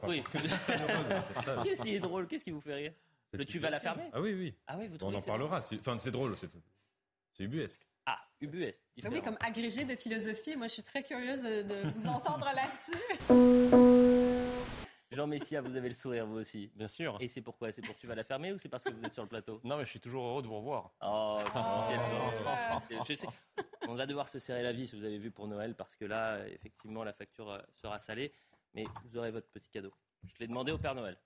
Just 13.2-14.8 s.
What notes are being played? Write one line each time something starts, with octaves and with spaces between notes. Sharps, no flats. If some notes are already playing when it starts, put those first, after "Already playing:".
B3
B3